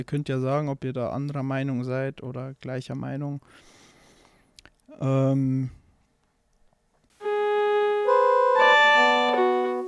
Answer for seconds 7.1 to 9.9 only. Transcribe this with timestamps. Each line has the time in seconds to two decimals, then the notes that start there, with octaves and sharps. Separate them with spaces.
7.23 G#4
8.07 B4 C5
8.56 D5 A5
8.94 B3
9.35 F#4